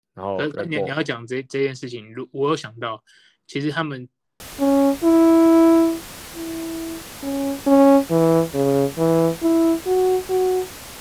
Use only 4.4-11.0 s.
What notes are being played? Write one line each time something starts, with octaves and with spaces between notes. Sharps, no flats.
C#4
E4
E4
C#4
C#4
E3
C#3
E3
E4
F#4
F#4